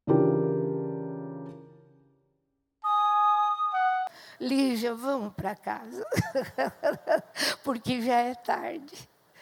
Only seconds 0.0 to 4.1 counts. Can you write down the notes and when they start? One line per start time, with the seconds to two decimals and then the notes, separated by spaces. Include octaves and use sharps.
0.07 C#3 E3 D4 F4 G4 A#4
2.84 G#5 D#6
3.73 F#5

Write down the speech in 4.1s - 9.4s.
Lígia, vamos para casa. porque já é tarde.